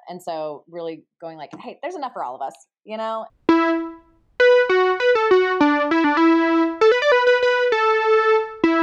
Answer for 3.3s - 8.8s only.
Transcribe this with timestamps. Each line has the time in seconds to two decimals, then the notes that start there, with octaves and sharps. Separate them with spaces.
3.49 E4
4.40 B4
4.69 F#4
5.00 B4
5.15 A4
5.31 F#4
5.60 D4
5.91 E4
6.04 D4
6.17 E4
6.81 A4
6.92 B4
7.02 D5
7.12 B4
7.27 B4
7.43 B4
7.72 A4
8.64 E4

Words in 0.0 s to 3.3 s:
And so really going like hey there's enough for all of us you know?